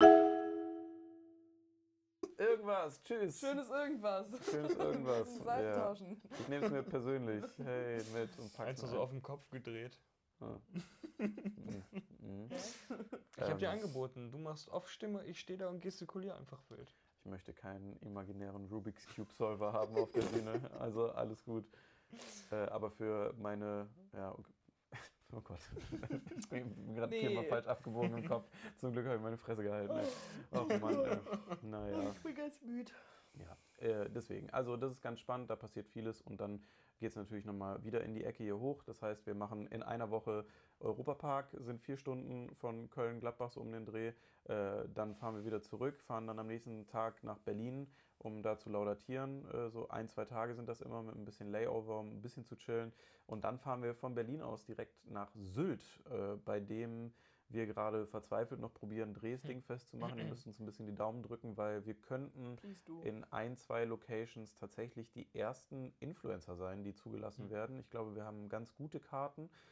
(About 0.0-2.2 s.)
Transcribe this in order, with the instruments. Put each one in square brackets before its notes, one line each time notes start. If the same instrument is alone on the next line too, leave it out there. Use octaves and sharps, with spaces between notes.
[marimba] E4 G#4 E5 F#5